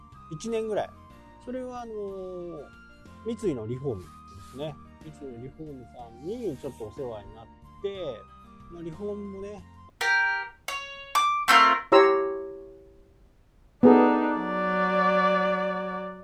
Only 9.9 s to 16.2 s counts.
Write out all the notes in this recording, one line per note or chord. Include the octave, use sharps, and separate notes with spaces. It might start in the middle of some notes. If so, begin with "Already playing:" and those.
G4 A#4
C#5
D6
A3 C4 F4 A#4
E4 G4 C#5 A#5 C6 E6
B3 D4 D#4 G#4 A4
F#3 D5